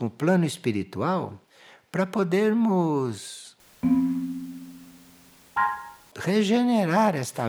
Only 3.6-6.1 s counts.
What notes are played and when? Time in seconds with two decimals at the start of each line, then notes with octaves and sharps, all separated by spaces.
3.83 F3 B3 C4
5.56 G#5 A#5 C6 F6 G#6 A#6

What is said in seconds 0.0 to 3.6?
o plano espiritual para podermos